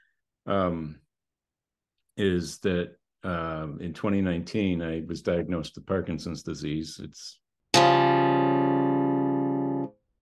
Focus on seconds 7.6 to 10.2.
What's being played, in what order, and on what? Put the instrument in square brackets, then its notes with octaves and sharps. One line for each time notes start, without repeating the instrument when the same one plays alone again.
[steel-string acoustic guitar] C#3 F3 G3